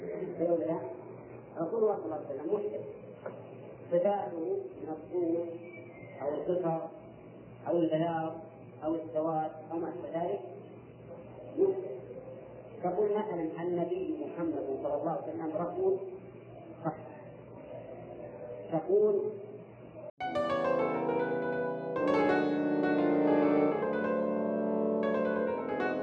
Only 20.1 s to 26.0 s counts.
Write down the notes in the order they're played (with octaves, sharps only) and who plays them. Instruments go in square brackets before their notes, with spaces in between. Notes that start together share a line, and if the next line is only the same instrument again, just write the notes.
[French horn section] C#3 E3 G3 B3 E4 [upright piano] F#5
[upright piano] D5
C#5
C5
A4
A#4
A#4
B4
B4
B4
B4
[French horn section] G#2 D#3 F#3 A3 D4 [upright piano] C5
[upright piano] C#5
A4
G#4
F#4
F#4
F4
G#4
A4
A4
[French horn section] G2 D3 F#3 A3 [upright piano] G#4
[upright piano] C5
B4
C5
C#5
C5
B4
C5
[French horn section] E2 B2 G#3 C4 D#4 [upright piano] A#4
[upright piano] A4
G#4
F#4